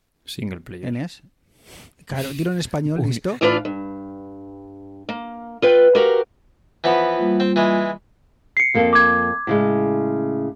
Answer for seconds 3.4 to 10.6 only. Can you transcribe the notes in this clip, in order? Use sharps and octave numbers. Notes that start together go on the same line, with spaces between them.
A2 E3 D4 F4 B4 F5
G2
A#3
F4 B4 G5
F#4 G4 A#4 F5
E3 F3 B3
G3 A#3 F4
C4
E3 G#3
C7 C#7
F2 A#3 A4
D6 G#6
A2 C#3 G#3